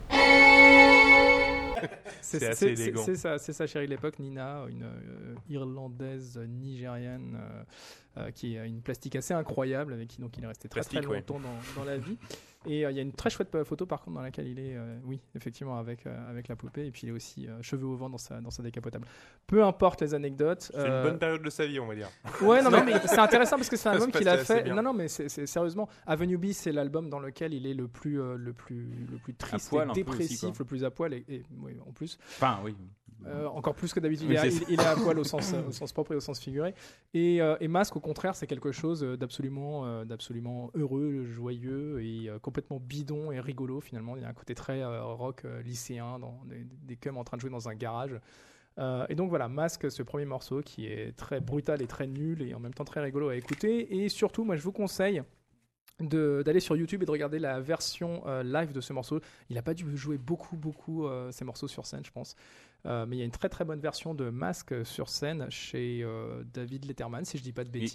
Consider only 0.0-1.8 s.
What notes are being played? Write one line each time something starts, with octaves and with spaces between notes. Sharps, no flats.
C#4 A4 B4 C#7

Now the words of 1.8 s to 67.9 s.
c'est- assez élégant. C'est ça, c'est chérie de l'époque, Nina, une euh, irlandaise nigérienne euh, euh, qui a une plastique assez incroyable, avec qui donc il est resté très Plastique, très ouais. longtemps dans, dans la vie. Et euh, il y a une très chouette euh, photo par contre dans laquelle il est, euh, oui, effectivement avec euh, avec la poupée, et puis il est aussi euh, cheveux au vent dans sa dans sa décapotable. Peu importe les anecdotes. C'est une bonne période de sa vie, on va dire. Ouais, non, mais, c'est intéressant parce que c'est un album qu'il a fait. Non, non, mais sérieusement, Avenue B, c'est l'album dans lequel il est le plus, euh, le plus, le plus triste poil et aussi, dépressif, le plus à poil et, et- oui, en plus, Enfin, oui. Euh, encore plus que d'habitude. Oui, il, est- il- à poil au sens, au sens propre et au sens figuré. Et, euh, et Masque, au contraire, c'est quelque chose euh, d'absolument, d'absolument heureux, joyeux et complètement bidon et rigolo finalement. Il y a un côté très rock lycéen, dans des, des cums en train de jouer dans un garage. Euh, et donc voilà, Masque, ce premier morceau qui est très brutal et très nul et en même temps très rigolo à écouter. Et surtout, moi je vous conseille d'aller sur YouTube et de regarder la version euh, live de ce morceau. Il n'a pas dû jouer beaucoup, beaucoup euh, ces morceaux sur scène, je pense. Euh, mais il y a une très très bonne version de Masque sur scène chez euh, David Letterman, si je dis pas de bêtises.